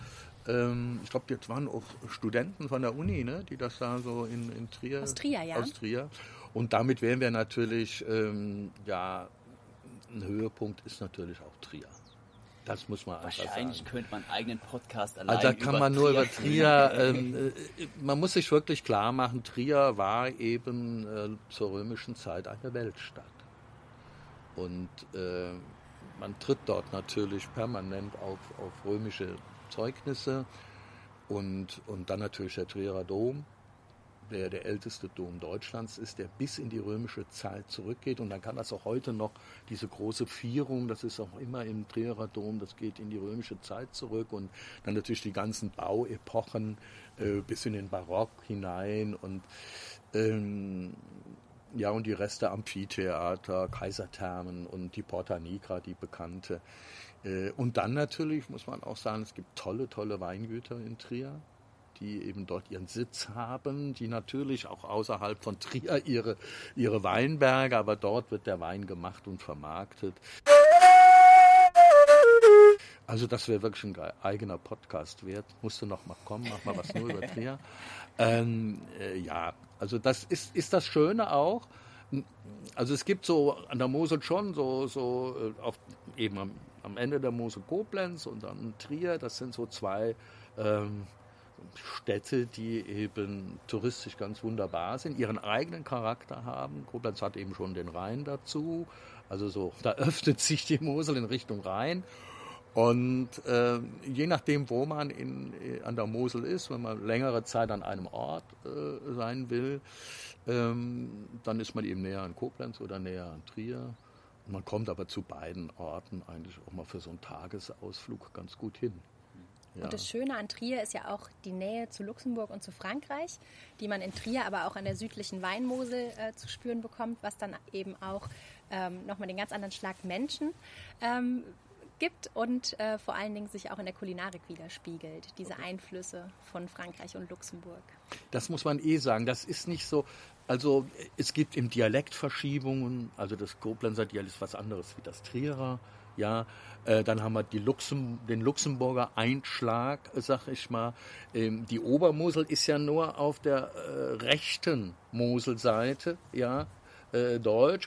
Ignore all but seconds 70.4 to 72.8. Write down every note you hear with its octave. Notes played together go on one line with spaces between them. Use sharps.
D5
D#5
F5
F#5
F5
D5
D5
A#4
A#4
G#4